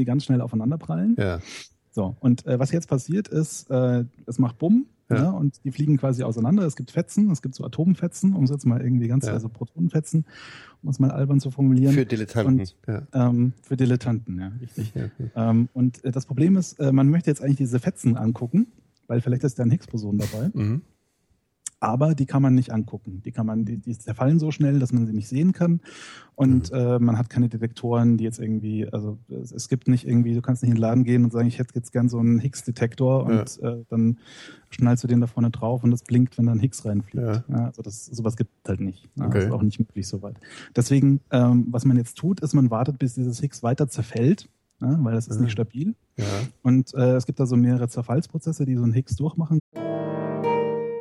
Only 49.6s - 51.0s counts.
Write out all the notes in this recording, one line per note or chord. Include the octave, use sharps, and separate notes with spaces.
A2 D#3 G3 E4
A#4